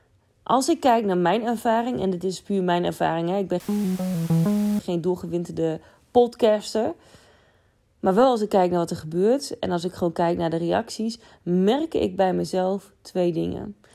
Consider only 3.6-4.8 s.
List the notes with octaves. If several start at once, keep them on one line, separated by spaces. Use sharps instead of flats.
G#3
F#3
F#3
E3
E3
G#3